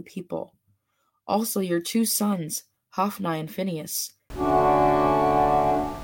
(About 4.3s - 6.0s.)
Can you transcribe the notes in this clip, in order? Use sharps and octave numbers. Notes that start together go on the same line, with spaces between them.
D3 A3 C#4 D4 F#4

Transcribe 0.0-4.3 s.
people. Also your two sons, Hophni and Phinehas,